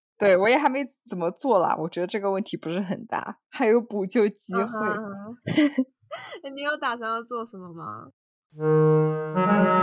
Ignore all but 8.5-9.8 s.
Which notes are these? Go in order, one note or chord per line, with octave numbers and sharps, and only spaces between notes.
D#3
F#3
G#3
F#3